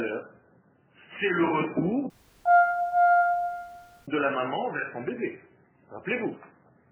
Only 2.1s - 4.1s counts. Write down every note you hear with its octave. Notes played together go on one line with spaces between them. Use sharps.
F5
F5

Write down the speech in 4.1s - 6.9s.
de la maman vers son bébé. Rappelez-vous.